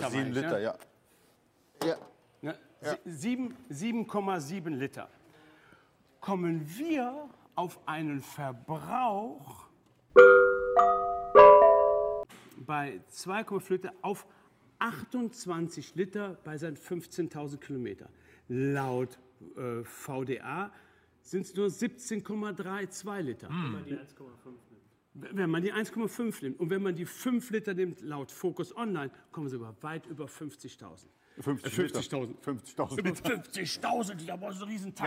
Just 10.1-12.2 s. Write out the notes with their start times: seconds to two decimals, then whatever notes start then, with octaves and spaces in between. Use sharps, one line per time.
10.16 G4 B4 D#6
10.77 F5 D#6
11.35 G#4 C5 D5 B5
11.62 E5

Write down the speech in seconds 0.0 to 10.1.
7,7 meine ich, Liter, ne? ja. Ja. Ne? Sieben- 7,7 Liter. Kommen wir auf einen Verbrauch